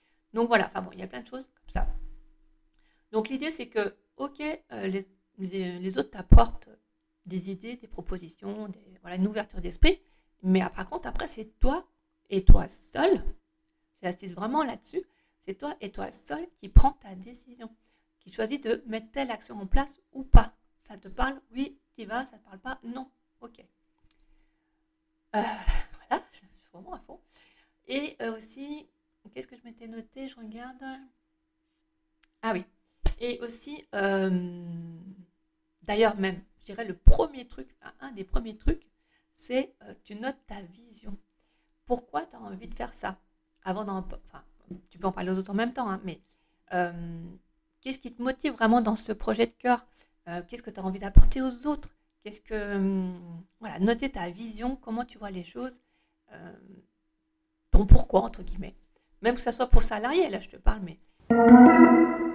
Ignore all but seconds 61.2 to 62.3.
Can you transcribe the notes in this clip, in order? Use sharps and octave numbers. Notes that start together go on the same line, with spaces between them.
A#3
B3
E4